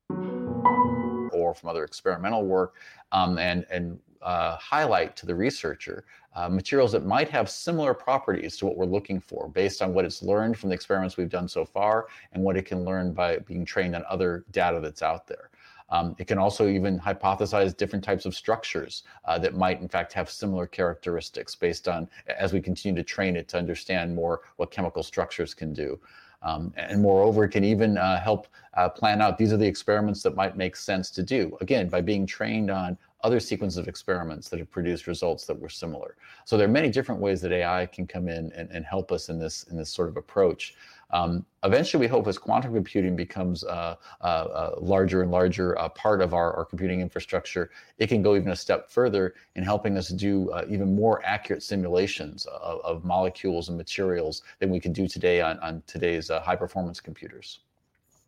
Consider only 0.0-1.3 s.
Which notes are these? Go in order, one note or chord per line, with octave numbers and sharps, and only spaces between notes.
F#3
B3
A#2
B3 B5
A#2
F#4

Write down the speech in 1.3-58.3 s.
or from other experimental work, um, and and uh, highlight to the researcher uh, materials that might have similar properties to what we're looking for based on what it's learned from the experiments we've done so far and what it can learn by being trained on other data that's out there. Um, it can also even hypothesize different types of structures uh, that might, in fact, have similar characteristics based on as we continue to train it to understand more what chemical structures can do. Um, and moreover, it can even uh, help uh, plan out these are the experiments that might make sense to do. Again, by being trained on other sequences of experiments that have produced results that were similar. So there are many different ways that AI can come in and, and help us in this in this sort of approach. Um, eventually, we hope as quantum computing becomes a, uh, uh, a larger and larger uh, part of our, our, computing infrastructure, it can go even a step further in helping us do uh, even more accurate simulations of, of, molecules and materials than we can do today on, on today's uh, high performance computers